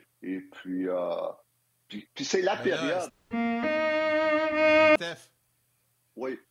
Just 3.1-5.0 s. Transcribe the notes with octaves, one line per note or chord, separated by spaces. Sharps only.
A#3
D#4
D#4